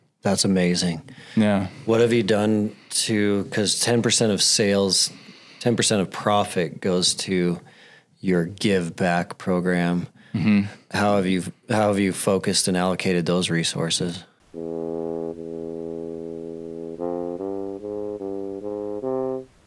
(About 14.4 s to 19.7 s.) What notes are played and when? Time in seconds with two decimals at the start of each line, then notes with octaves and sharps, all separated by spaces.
14.54 E2
15.35 E2
16.98 F2
17.39 G2
17.80 G#2
18.20 G2
18.61 G#2
19.02 C3